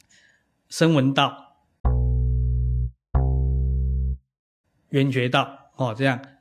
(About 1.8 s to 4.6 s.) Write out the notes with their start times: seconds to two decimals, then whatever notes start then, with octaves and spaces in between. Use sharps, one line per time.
1.85 B1
3.15 C2